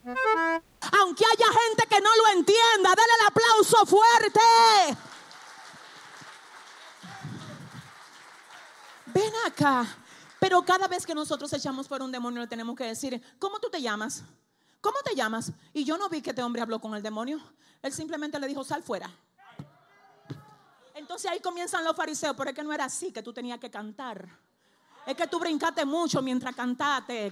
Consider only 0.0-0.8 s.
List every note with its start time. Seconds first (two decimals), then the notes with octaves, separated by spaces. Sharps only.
0.06 B3
0.15 C5
0.25 A4
0.34 E4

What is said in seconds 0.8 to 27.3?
aunque haya gente que no lo entienda. Dale el aplauso fuerte. Ven acá. Pero cada vez que nosotros echamos fuera un demonio, le tenemos que decir, ¿cómo tú te llamas? ¿Cómo te llamas? Y yo no vi que este hombre habló con el demonio. Él simplemente le dijo, sal fuera. Entonces ahí comienzan los fariseos, pero es que no era así, que tú tenías que cantar. Es que tú brincaste mucho mientras cantaste.